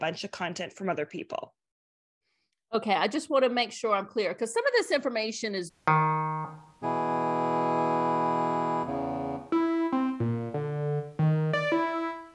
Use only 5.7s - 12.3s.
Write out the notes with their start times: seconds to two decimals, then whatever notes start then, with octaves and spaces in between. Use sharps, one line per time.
5.88 D#3
6.83 B2 E3 G#4
8.86 E2 C#3
9.52 E4
9.92 C4
10.20 A#2
10.54 D3
11.19 D#3
11.53 D5
11.72 E4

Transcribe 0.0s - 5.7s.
bunch of content from other people. Okay, I just want to make sure I'm clear because some of this information is